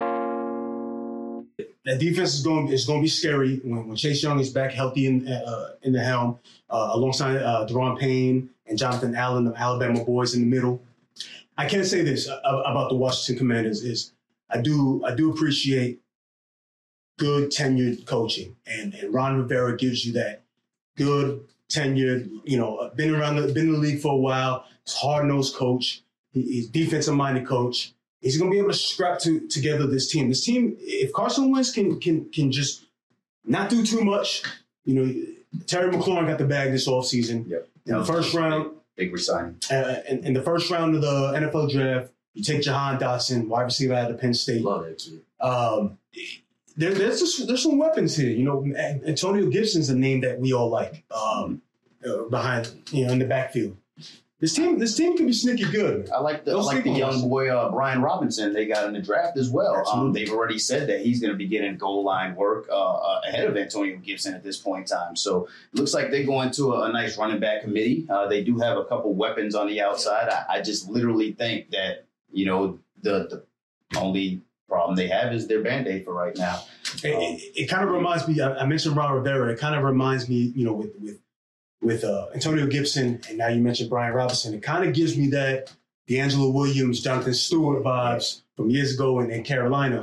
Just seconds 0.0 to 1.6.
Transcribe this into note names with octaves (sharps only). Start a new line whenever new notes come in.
A#3 C#4 F4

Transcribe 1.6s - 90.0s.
that defense is going is going to be scary when, when Chase Young is back healthy in uh, in the helm, uh, alongside uh, Daron Payne and Jonathan Allen, the Alabama boys in the middle. I can say this uh, about the Washington Commanders is I do I do appreciate good tenured coaching, and, and Ron Rivera gives you that good tenured, you know, uh, been around the been in the league for a while. Hard nosed coach. He, he's defensive minded coach. He's going to be able to scrap to, together this team. This team, if Carson Wentz can can can just not do too much, you know, Terry McLaurin got the bag this offseason. Yep. In the first round, Big resigning. uh, in, in the first round of the NFL draft, you take Jahan Dotson, wide receiver out of Penn State. Love kid. Um, there, there's just, there's some weapons here. You know, An- Antonio Gibson's a name that we all like um, uh, behind, you know, in the backfield. This team, this team can be sneaky good. I like the I like the young boy uh, Brian Robinson they got in the draft as well. Um, they've already said that he's going to be getting goal line work uh, uh, ahead of Antonio Gibson at this point in time. So it looks like they're going to a, a nice running back committee. Uh, they do have a couple weapons on the outside. I, I just literally think that you know the the only problem they have is their band aid for right now. It, it, it kind of reminds me. I, I mentioned Ron Rivera. It kind of reminds me, you know, with with with uh, Antonio Gibson, and now you mentioned Brian Robinson. It kind of gives me that DeAngelo Williams, Jonathan Stewart vibes from years ago in, in Carolina.